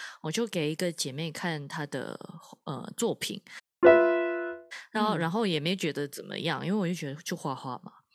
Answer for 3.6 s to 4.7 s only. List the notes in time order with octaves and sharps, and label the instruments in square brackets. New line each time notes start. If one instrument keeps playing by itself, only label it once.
[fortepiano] F4 B4 E5